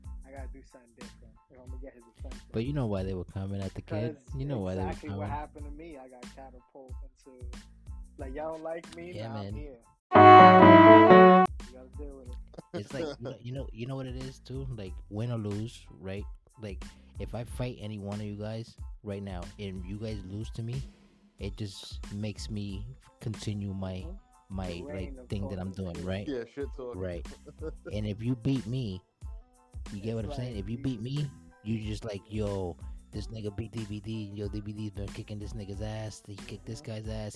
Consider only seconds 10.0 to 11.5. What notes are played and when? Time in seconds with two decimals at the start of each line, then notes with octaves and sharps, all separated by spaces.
10.14 G#2 F#4
10.39 F#3
10.62 G#2 E4
10.87 A3
11.10 F#3 F#4